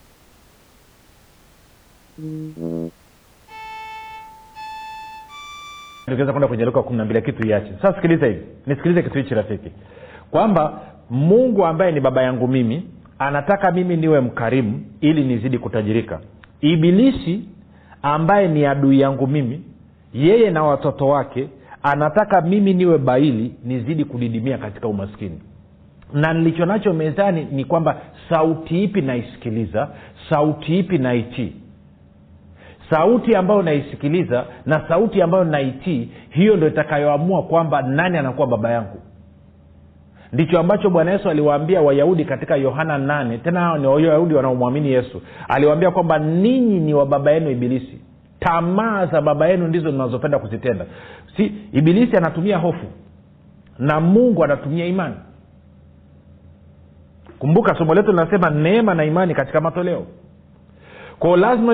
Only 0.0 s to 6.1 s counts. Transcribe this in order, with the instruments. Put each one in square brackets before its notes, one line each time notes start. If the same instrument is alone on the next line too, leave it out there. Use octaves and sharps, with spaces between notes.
[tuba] D#3
E2
[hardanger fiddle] A4
A5
D6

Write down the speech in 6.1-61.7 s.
tukiweza kwenda kwenye luka kumi na mbili lakini tuiache. Sasa sikiliza hivi. Nisikilize kitu hichi rafiki. Kwamba mungu ambaye ni baba yangu mimi anataka mimi niwe mkarimu ili nizidi kutajirika. Ibilisi ambaye ni adui yangu mimi yeye na watoto wake anataka mimi niwe baili nizidi kudidimia katika umaskini na nilicho nacho mezani ni kwamba sauti ipi naisikiliza sauti ipi naitii? Sauti ambayo naisikiliza na sauti ambayo naitii hiyo ndo itakayoamua kwamba nani anakuwa baba yangu. Ndicho ambacho bwana yesu aliwaambia wayahudi katika yohana 8 tena hao ni wayahudi wanaomwamini yesu. Aliwaambia kwamba ninyi ni wa baba yenu ibilisi. Tamaa za baba yenu ndizo mnazopenda kuzitenda. Si ibilisi anatumia hofu na mungu anatumia imani kumbuka somo letu linasema neema na imani katika matoleo. Kwao lazima